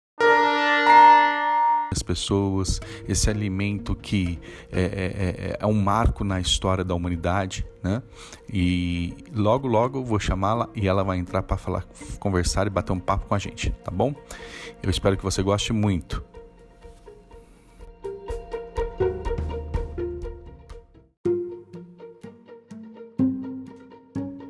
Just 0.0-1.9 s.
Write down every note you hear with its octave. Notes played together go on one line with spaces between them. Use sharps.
D4 A#4
A#5 C7